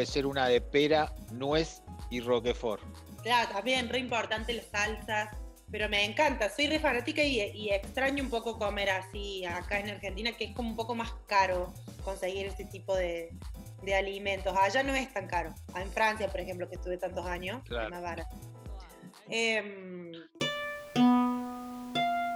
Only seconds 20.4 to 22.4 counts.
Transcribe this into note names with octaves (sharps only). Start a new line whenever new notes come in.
D5
B3
F5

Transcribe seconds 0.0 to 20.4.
ser una de pera, nuez y roquefort. Claro, también re importante las salsas pero me encanta, soy re fanática y, extraño un poco comer así acá en Argentina, que es como un poco más caro conseguir este tipo de, alimentos. Allá no es tan caro. En Francia, por ejemplo, que estuve tantos años, es más barato. Em,